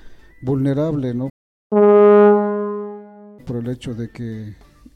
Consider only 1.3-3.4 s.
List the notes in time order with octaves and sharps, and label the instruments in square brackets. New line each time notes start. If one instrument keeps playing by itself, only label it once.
[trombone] G#3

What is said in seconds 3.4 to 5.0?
por el hecho de que